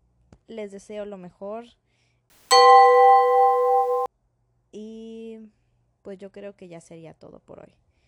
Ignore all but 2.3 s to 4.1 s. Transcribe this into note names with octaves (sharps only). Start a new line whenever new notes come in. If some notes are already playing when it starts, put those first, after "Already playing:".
B4 G5 C6